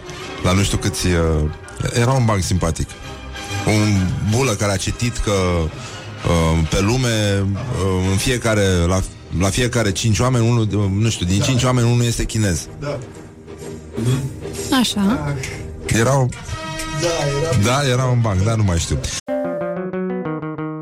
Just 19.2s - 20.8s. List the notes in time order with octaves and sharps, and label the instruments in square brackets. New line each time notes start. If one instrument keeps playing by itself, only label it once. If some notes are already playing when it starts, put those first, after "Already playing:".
[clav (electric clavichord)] C4 [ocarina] D5
[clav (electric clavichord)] F3
F3
F#3
F#3
B3
D#3
D#3
D#3